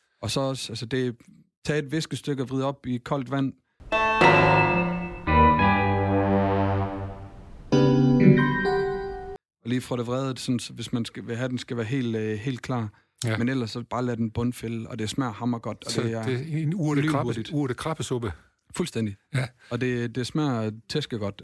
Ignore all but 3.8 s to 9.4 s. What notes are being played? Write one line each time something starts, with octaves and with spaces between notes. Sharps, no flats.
A3 E7
G#1 F3 F#3 A#5 B6
D#2 G3 B4
G2 G4 G#5
C#3 B3 D4 G4 B4
D3 F#3 G3
B5 C6 G6 A#6
G4 F#5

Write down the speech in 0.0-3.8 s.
Og så også, altså det tag et viskestykke og vride op i koldt vand,